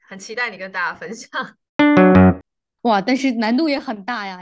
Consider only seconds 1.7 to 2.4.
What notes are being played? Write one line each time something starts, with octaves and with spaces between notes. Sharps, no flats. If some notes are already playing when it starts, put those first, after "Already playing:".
D4
F#3
F#2